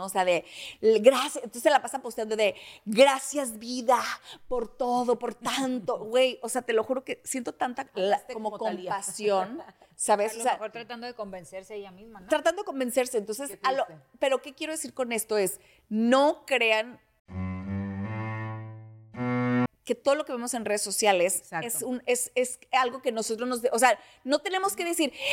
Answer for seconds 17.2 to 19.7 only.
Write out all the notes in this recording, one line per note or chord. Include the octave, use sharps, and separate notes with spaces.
F#2
G2
A2
B2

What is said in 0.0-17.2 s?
O sea, de gracias, entonces se la pasa posteando de gracias vida por todo, por tanto, güey, o sea, te lo juro que siento tanta la- como compasión, A ¿sabes? lo O sea, mejor tratando de convencerse ella misma, ¿no? tratando de convencerse, entonces, a lo- pero ¿qué quiero decir con esto? Es, no crean